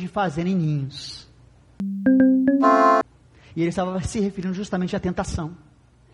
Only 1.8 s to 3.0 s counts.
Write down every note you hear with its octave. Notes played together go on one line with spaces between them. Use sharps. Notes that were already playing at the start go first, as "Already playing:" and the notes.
Already playing: G3
C4
C4
C#4
A3 C4 F4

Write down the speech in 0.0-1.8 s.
de fazerem ninhos.